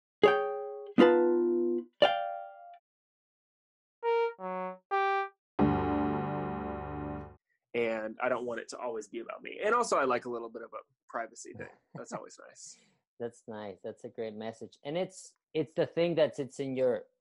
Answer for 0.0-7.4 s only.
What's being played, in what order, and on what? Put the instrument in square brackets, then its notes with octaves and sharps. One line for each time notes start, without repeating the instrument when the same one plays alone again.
[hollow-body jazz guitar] G#4 C#5 G5
B3 D#4 F4 B4 A5
D5 F5 G5
[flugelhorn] A#4
F#3
G4
[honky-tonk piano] D2 G2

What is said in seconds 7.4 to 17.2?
and I don't want it to always be about me. And also, I like a little bit of a privacy thing. That's always nice. that's nice that's a great message and it's it's the thing that sits in your